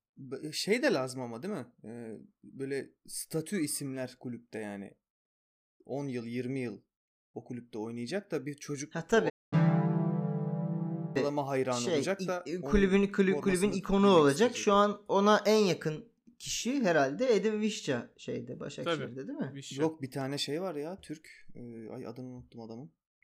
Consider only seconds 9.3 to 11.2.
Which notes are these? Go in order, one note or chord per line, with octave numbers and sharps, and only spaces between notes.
D3 E3 F3 G3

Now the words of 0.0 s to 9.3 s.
B- Şey de lazım ama değil mi? Ee, böyle statü isimler kulüpte yani. 10 yıl 20 yıl o kulüpte oynayacak da bir çocuk Ha, tabii.